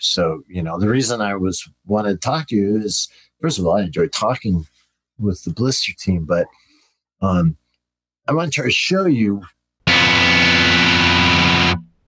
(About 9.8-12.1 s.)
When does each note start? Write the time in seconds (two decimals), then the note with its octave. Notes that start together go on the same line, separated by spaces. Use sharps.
9.88 F2 B3